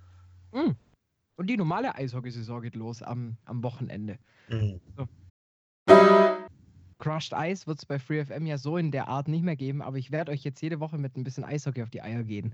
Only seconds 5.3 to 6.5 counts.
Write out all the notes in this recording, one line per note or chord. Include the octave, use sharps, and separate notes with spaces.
F#3 G3 D#4 E4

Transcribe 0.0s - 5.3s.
Mm. Und die normale Eishockeysaison geht los am, am Wochenende. Mhm.